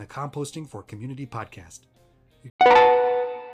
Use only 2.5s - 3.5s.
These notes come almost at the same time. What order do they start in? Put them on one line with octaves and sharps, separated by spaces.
F#5 B4 A#5 A5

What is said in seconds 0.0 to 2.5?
the Composting for Community podcast. You